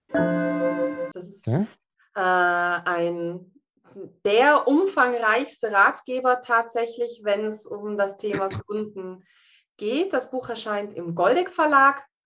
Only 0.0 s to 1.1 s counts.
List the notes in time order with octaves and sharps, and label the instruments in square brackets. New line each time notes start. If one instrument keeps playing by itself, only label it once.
[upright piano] F3 F#6 G#6 [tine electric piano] D4 [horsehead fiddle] C5 [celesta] E5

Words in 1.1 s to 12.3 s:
Das ist okay. äh, ein der umfangreichste Ratgeber tatsächlich, wenn es um das Thema Kunden geht. Das Buch erscheint im Goldeck Verlag.